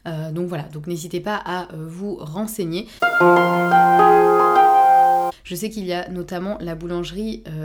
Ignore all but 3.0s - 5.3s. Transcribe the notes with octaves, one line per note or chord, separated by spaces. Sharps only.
F5
F3
C6
G5
G#4
C6
G5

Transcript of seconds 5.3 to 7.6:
Je sais qu'il y a notamment la boulangerie